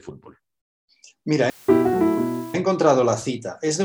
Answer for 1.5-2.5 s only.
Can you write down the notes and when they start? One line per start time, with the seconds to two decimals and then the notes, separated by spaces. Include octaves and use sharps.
1.68 B2 E4 G4
1.85 F#4
1.92 F#3 A3
2.01 E4
2.17 B2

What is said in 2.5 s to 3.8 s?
he encontrado la cita, es de